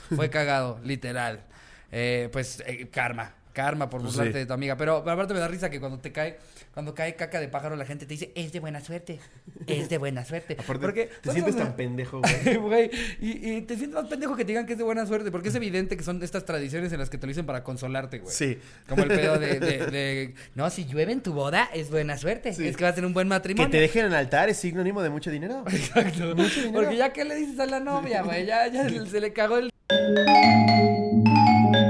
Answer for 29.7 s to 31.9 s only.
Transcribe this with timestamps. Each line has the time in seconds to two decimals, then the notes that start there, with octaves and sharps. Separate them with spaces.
29.90 G#3 C#5
30.08 G#4
30.16 D5
30.25 D4 G#5
30.35 F#5
30.43 A2 F5
30.60 G#3
30.68 F5
30.78 G#4
30.94 G#3
31.11 A2
31.26 D4 A5
31.36 G#5
31.47 A2 F#5
31.64 G#3
31.74 C#5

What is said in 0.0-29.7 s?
Fue cagado, literal. Eh, pues eh, karma. Karma por Pues burlarte sí. de tu amiga. Pero aparte me da risa que cuando te cae, cuando cae caca de pájaro, la gente te dice, es de buena suerte. Es de buena suerte. Aparte, Porque te sientes una- tan pendejo, güey. Güey, y, y te sientes más pendejo que te digan que es de buena suerte, porque es evidente que son estas tradiciones en las que te lo dicen para consolarte, güey. Sí. Como el pedo de, de, de, no, si llueve en tu boda es buena suerte, Sí. es que va a ser un buen Que matrimonio. te dejen en el altar es sinónimo de mucho dinero. Exacto. Mucho dinero. Porque ya que le dices a la novia, güey, ya, ya se le cagó el